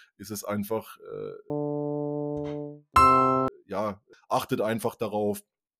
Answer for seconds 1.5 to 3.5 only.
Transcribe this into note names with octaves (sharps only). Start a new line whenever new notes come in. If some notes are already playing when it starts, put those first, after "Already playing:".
Already playing: D3
C3 C6 E6